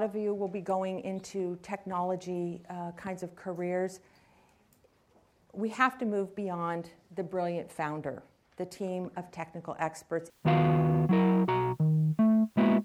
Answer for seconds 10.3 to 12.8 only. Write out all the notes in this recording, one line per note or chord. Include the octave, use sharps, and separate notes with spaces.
D#2 D#3 B3 F4 F#4 F5
F#3 E4 A#4
B1 F#4 A#5
D#3
A3
G#3 A#3 B3 E4 F#4